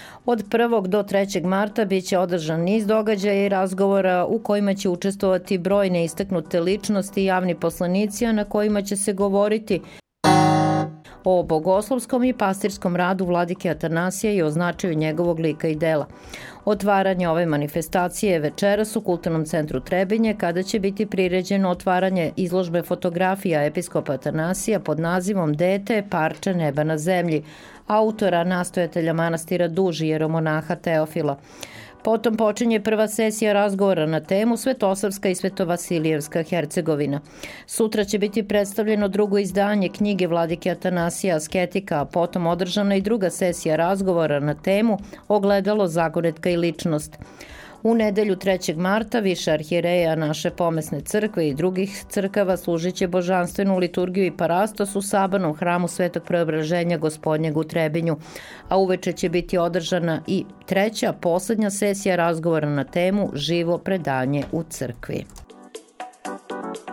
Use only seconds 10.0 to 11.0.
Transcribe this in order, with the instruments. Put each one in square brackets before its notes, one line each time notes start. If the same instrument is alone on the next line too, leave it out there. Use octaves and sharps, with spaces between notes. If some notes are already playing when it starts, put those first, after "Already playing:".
[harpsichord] G#2 D#3 F#3